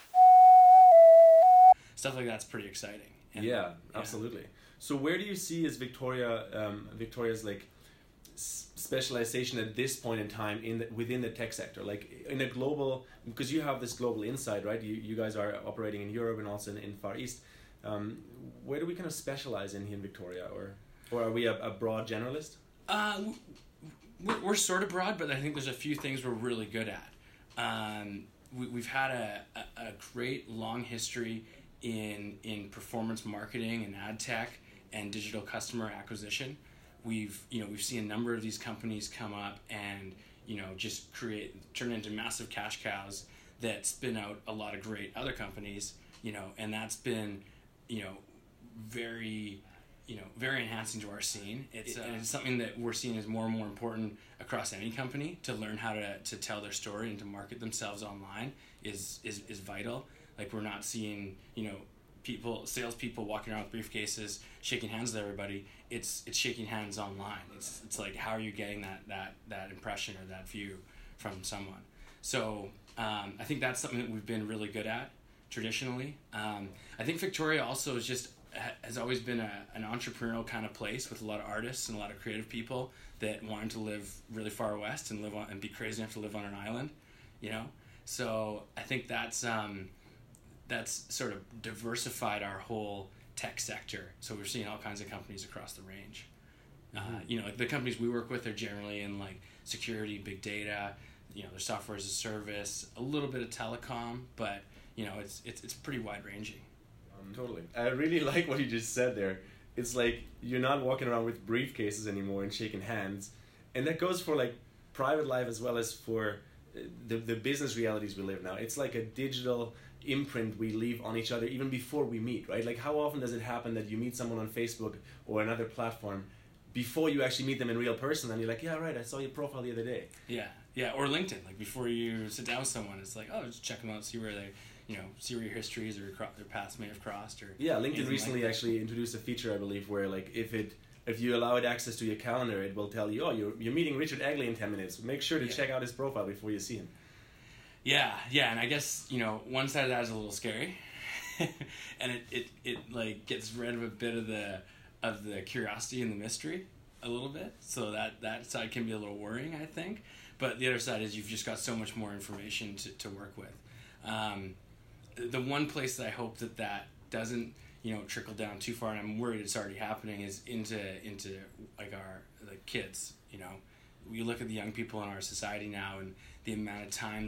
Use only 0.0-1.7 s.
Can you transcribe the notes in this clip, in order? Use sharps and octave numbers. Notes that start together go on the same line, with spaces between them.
F#5
E5
F#5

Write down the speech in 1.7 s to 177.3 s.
stuff like that's pretty exciting. And, yeah, absolutely. So where do you see as Victoria um, Victoria's like specialization at this point in time in the, within the tech sector like in a global because you have this global insight right you, you guys are operating in Europe and also in, in Far East um, where do we kind of specialize in here in Victoria or or are we a, a broad generalist Uh, we're, we're sort of broad, but I think there's a few things we're really good at. Um, we, we've had a, a, a great long history in in performance marketing and ad tech and digital customer acquisition. We've you know we've seen a number of these companies come up and you know just create turn into massive cash cows that spin out a lot of great other companies. You know, and that's been you know very you know very enhancing to our scene. It's, uh, it's something that we're seeing as more and more important across any company to learn how to, to tell their story and to market themselves online is is, is vital. Like we're not seeing you know people salespeople walking around with briefcases shaking hands with everybody. It's it's shaking hands online. It's it's like how are you getting that that that impression or that view from someone. So um, I think that's something that we've been really good at traditionally. Um, I think Victoria also is just has always been a, an entrepreneurial kind of place with a lot of artists and a lot of creative people that wanted to live really far west and live on and be crazy enough to live on an island, you know. So I think that's um, that's sort of diversified our whole tech sector. So we're seeing all kinds of companies across the range. Uh, you know, like the companies we work with are generally in like security, big data. You know, their software as a service, a little bit of telecom, but you know, it's it's it's pretty wide ranging. Um, totally. I really like what you just said there. It's like you're not walking around with briefcases anymore and shaking hands, and that goes for like private life as well as for uh, the the business realities we live now. It's like a digital imprint we leave on each other even before we meet, right? Like how often does it happen that you meet someone on Facebook or another platform before you actually meet them in real person and you're like, yeah, right, I saw your profile the other day. Yeah, yeah, or LinkedIn. Like before you sit down with someone, it's like, oh, just check them out, see where they you know see where your histories or their paths may have crossed or yeah linkedin recently like actually introduced a feature i believe where like if it if you allow it access to your calendar it will tell you oh you're, you're meeting richard egley in 10 minutes. Make sure to yeah. check out his profile before you see him. Yeah yeah and i guess you know one side of that is a little scary. And it, it it like gets rid of a bit of the of the curiosity and the mystery a little bit. So that that side can be a little worrying i think. But the other side is you've just got so much more information to, to work with. Um, the one place that I hope that that doesn't you know trickle down too far, and I'm worried it's already happening, is into into like our like kids. You know, we look at the young people in our society now, and the amount of time